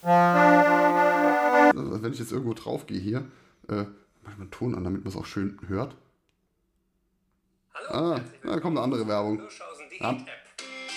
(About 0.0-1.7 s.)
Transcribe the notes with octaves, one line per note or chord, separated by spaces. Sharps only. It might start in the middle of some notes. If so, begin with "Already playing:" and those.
F3
D4
F3
D4
B3
D4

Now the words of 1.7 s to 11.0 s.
es, also wenn ich jetzt irgendwo drauf gehe hier, äh, mach ich mal einen Ton an, damit man es auch schön hört. Hallo, Ah, herzlich da kommt eine andere Werbung. Ja.